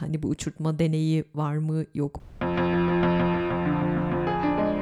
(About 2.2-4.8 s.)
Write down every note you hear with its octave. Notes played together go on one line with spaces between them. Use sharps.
F2
F2
F3
F3
F2
F2
F3
F2
D3
F2
F2
F2
G#4
D4
G#3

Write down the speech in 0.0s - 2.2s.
hani bu uçurtma deneyi var mı yok